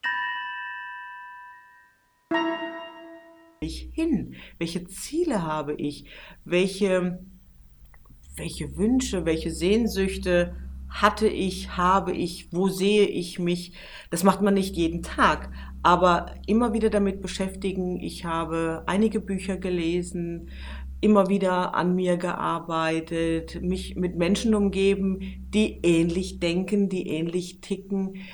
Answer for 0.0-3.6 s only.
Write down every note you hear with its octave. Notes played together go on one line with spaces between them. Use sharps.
B5 G6 A6 A#6 E7 F#7
E4 A#5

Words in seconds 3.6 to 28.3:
ich hin? Welche Ziele habe ich? Welche, welche Wünsche, welche Sehnsüchte hatte ich, habe ich, wo sehe ich mich. Das macht man nicht jeden Tag, aber immer wieder damit beschäftigen. Ich habe einige Bücher gelesen, immer wieder an mir gearbeitet, mich mit Menschen umgeben, die ähnlich denken, die ähnlich ticken,